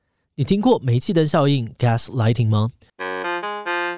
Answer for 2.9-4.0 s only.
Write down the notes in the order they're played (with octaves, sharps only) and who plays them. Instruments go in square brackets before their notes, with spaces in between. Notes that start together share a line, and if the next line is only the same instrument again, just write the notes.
[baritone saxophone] F#2
F3
G#3
F3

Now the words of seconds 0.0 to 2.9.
你听过煤气灯效应 （gaslighting） 吗？